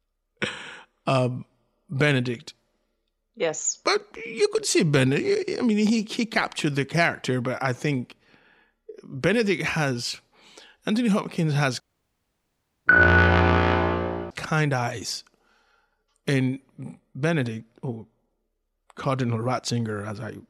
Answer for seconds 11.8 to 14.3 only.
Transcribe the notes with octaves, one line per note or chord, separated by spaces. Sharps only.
A#1 F2 F#6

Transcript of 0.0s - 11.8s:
um, Benedict. Yes. But you could see Benedict. I mean, he, he captured the character, but I think Benedict has, Anthony Hopkins has